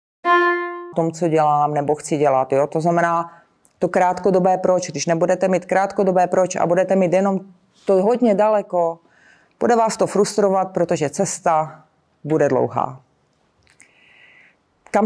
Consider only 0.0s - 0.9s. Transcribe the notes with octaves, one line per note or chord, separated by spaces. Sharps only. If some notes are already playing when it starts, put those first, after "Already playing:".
F4